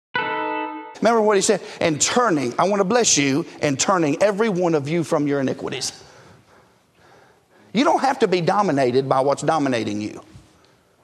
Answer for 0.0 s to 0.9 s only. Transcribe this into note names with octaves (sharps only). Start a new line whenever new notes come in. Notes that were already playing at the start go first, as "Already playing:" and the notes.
D#4 A4 B4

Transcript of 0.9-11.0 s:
Remember what he said? And turning, I want to bless you, and turning every one of you from your iniquities. You don't have to be dominated by what's dominating you.